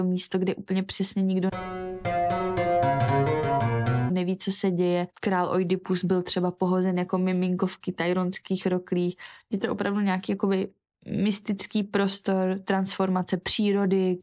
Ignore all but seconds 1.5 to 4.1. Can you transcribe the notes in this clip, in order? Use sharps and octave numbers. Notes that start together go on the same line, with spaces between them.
F#3
F3
F#3
F3
C#3
B2
C#3
D#3
C#3
A#2
B2